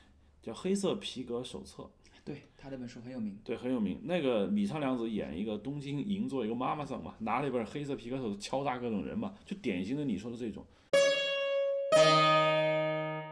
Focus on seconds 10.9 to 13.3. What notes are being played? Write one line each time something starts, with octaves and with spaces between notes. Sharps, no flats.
C#5
D#3 D#5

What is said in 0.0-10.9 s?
叫《黑色皮革手册》，对，他那本书很有名。对，很有名。那个米仓凉子演一个东京银座一个妈妈桑嘛，拿了一本黑色皮革手册敲诈各种人嘛，就典型的你说的这种。